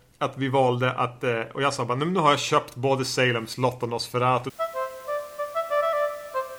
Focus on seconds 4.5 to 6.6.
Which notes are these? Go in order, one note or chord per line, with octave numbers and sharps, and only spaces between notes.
E5
C5
D5
D5
E5
D5
E5
D5
C5